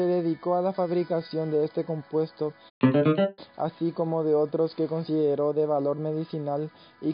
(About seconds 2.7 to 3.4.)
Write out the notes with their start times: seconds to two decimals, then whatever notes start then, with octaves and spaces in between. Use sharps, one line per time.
2.83 C3
2.94 D3
3.06 D#3
3.18 G3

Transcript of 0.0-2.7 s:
dedicó a la fabricación de este compuesto,